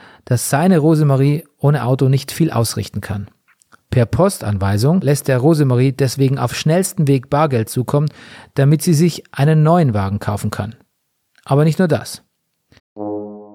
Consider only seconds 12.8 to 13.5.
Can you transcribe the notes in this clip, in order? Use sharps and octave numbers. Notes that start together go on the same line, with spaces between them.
G#2